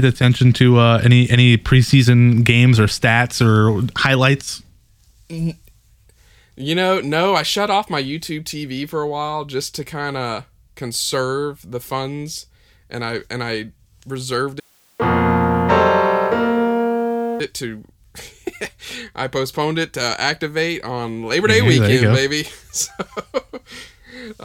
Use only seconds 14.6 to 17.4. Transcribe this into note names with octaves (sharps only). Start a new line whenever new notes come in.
F2 B2 A#3
F#3 G3 A4 C5 C#5 D#5
A#3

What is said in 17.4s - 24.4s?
it to. I postponed it to activate on Labor Day Yeah, weekend, baby. So,